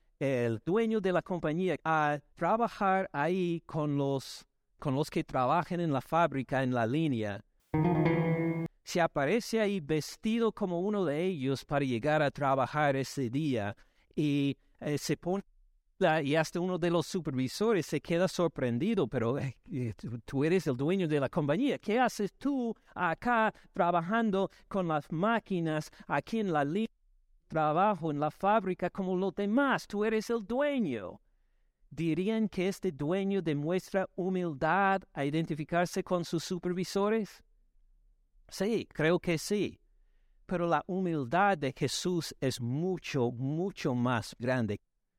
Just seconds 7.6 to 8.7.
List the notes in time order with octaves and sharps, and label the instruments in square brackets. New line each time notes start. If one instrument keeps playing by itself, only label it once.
[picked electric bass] D#3
F3
D#3
E3